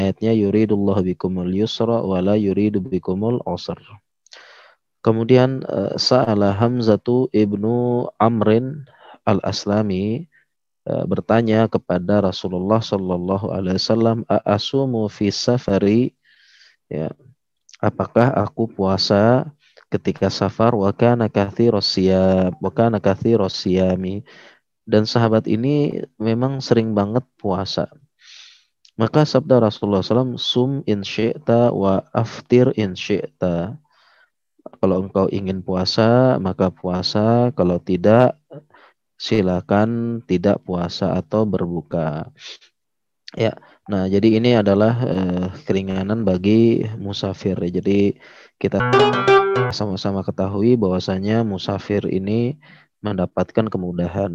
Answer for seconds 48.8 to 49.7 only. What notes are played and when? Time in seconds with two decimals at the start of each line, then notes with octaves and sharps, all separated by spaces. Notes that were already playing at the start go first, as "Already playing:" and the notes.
Already playing: B2
48.93 G4
48.99 G#4
49.13 G3
49.28 G4
49.56 B2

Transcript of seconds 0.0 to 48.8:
ayatnya yuridullahu bikumul yusra wa la yuridu bikumul usr. Kemudian uh, sa'ala Hamzatu ibnu Amrin al-Aslami bertanya kepada Rasulullah Shallallahu Alaihi Wasallam, "Asumu fi safari?" Ya, apakah aku puasa ketika safar? Wa kana kathirosiyam, wa kana kathirosiyami. Dan sahabat ini memang sering banget puasa. Maka sabda Rasulullah SAW, sum in wa aftir in syi'ta. Kalau engkau ingin puasa, maka puasa. Kalau tidak, silakan tidak puasa atau berbuka. Ya, nah jadi ini adalah eh, keringanan bagi musafir. Jadi kita